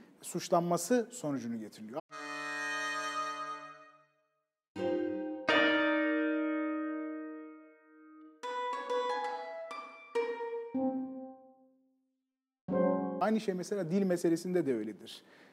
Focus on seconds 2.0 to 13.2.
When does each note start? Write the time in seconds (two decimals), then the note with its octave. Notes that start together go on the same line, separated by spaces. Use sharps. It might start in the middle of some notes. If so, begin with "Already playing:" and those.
2.12 D3 D#5
4.76 D#4 F4 G4 C5
5.49 D#4 A#4 D5
8.43 B4
8.73 C#5
8.90 B4
9.09 G#5
9.24 E5
9.71 D6
10.15 A#4
10.75 C4
12.68 F#3 G#3 C#4 C5